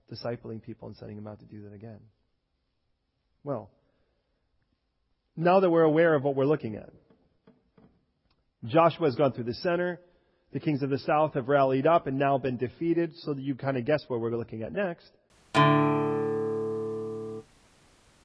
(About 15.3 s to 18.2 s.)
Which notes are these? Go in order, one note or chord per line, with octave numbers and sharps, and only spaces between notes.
A2 D3